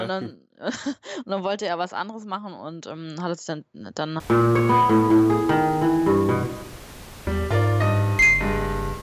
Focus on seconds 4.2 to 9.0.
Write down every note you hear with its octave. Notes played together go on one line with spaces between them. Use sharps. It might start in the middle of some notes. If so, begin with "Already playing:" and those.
A#2
C#5
B3
A2
A2
G#4
D#3
E3
G2
B2
E2 G3
G#2 F4 A#4 D5
G2 D#5
F#1 C7 D#7
G2 G#3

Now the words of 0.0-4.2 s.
Und, dann, und dann wollte er was anderes machen und ähm, hat es dann, dann